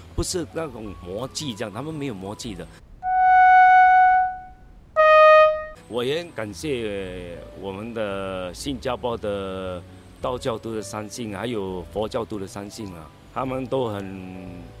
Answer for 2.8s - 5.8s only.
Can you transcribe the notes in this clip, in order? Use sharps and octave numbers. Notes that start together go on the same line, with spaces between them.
F#5
D#5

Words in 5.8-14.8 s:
我也感谢我们的新加坡的道教都的三信，还有佛教都的三信啊，他们都很